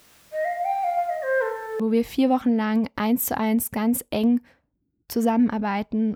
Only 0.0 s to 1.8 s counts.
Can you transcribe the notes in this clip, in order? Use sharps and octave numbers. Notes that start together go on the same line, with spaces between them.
D#5
F5
G5
F5
F5
D#5
C5
A4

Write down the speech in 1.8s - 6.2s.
wo wir vier Wochen lang eins zu eins ganz eng zusammenarbeiten